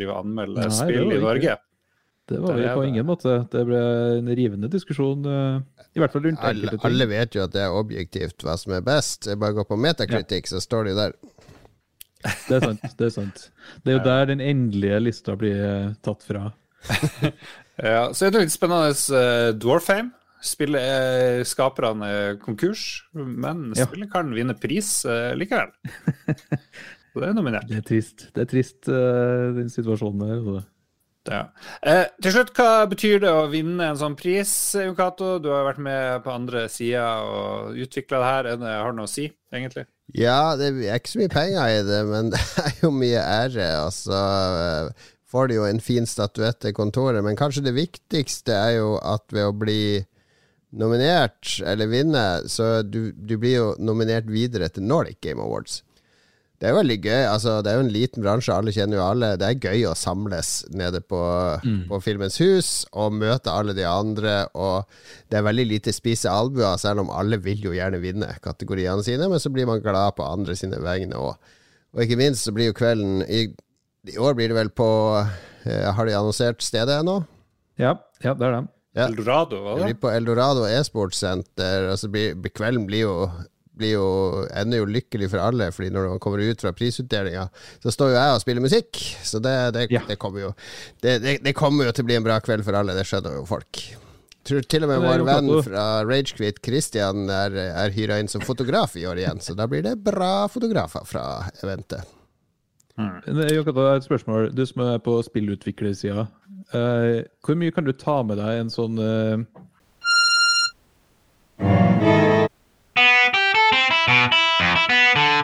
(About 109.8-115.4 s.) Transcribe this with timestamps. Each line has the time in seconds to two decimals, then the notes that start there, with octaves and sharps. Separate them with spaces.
110.04 F6
111.62 G2 A#2 D#3 E3 F#3 F5
112.02 G#2 D#3 E4 A4 D#5
112.97 B3
113.34 G4
113.55 A4
113.72 C4
113.91 E4
114.08 B2
114.32 E4
114.60 F2
114.76 E4
114.89 B3
115.16 D3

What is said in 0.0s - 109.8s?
driver og anmelder Nei, spill i Norge. Det var vi på ingen måte. Det ble en rivende diskusjon, eh, i hvert fall rundt alle, alle vet jo at det er objektivt hva som er best. Jeg bare går på Metacritic, ja. så står de der. Det er sant. Det er sant. Det er jo der den endelige lista blir eh, tatt fra. ja, Så er det litt spennende uh, Dwarfame. Spillet er skaperne konkurs, men ja. spillet kan vinne pris uh, likevel. Så det er nominert. Det er trist. Det er trist, uh, den situasjonen der. Ja. Eh, til slutt, hva betyr det å vinne en sånn pris, Jokato? Du har vært med på andre sida og utvikla det her. Er det, har det noe å si, egentlig? Ja, det er ikke så mye penger i det, men det er jo mye ære. Altså får de jo en fin statuett i kontoret, men kanskje det viktigste er jo at ved å bli nominert, eller vinne, så du, du, blir jo nominert videre til Nordic Game Awards. Det er veldig gøy. altså Det er jo en liten bransje, alle kjenner jo alle. Det er gøy å samles nede på, mm. på Filmens hus og møte alle de andre. Og det er veldig lite spise albuer, selv om alle vil jo gjerne vinne kategoriene sine. Men så blir man glad på andre sine vegne òg. Og ikke minst så blir jo kvelden I, i år blir det vel på eh, Har de annonsert stedet ennå? Ja, ja, det er det. Ja. Eldorado, hva da? Vi blir på Eldorado e-sportsenter. Altså, kvelden blir jo blir jo, ender jo lykkelig for alle, Fordi når man kommer ut fra prisutdelinga, så står jo jeg og spiller musikk. Så det, det, ja. det kommer jo det, det, kommer jo til å bli en bra kveld for alle, det skjønner jo folk. Tror til og med vår venn fra Ragequit, Christian, er, er hyra inn som fotograf i år igjen. Så da blir det bra fotografer fra eventet. Mm. Et spørsmål. Du som er på spillutviklersida. Uh, hvor mye kan du ta med deg en sånn uh,